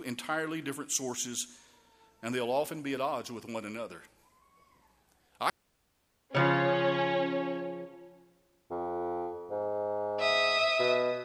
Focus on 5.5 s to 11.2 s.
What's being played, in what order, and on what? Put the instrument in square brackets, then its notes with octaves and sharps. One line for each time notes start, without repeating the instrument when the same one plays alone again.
[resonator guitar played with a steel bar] C#3 F3 F4 [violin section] C#4 C#5
[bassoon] F2
G#2
[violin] E5 D#6
[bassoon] B2